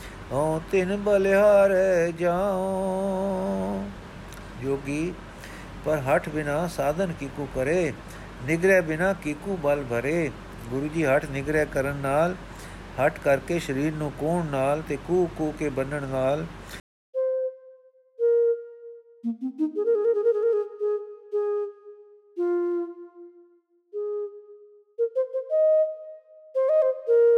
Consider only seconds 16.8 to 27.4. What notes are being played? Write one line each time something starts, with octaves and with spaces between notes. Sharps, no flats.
C5
A#4
A#3
C4
D#4
G#4
A#4
G#4
A#4
G#4
A#4
G#4
A#4
G#4
G#4
G#4
F4
G#4
A#4
C5
C5
D#5
C5
D#5
C5
A#4